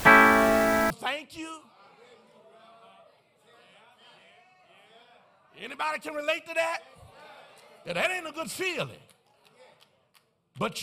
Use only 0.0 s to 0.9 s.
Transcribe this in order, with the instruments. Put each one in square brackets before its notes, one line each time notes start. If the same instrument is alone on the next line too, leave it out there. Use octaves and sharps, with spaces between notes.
[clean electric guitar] A3 C#4 E4 G4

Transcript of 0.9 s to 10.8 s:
thank you. Anybody can relate to that? Yeah, that ain't a good feeling. But